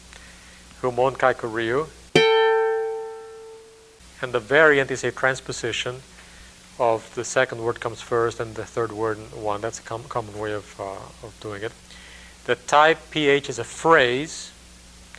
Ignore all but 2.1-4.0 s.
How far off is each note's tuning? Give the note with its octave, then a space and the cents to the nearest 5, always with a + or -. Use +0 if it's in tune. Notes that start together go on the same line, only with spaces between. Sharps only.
A4 +25 G5 +0